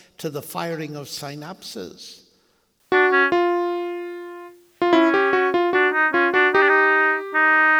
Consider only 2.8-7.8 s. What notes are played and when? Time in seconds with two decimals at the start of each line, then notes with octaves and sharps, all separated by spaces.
2.92 D4 F#4
3.12 C#4
3.32 F4
4.82 F4
4.93 C#4 E4
5.14 G4
5.33 F#4
5.54 F4
5.73 D4 F#4
5.93 D#4
6.13 C#4 F4
6.34 D4 F#4
6.54 D#4 G4
6.61 D4
6.69 D#4
7.34 D#4